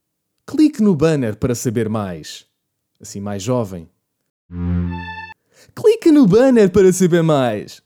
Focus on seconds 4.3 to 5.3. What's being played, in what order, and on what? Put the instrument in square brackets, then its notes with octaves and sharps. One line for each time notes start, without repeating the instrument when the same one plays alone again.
[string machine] F2
A5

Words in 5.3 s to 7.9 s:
Clica no banner para saber mais.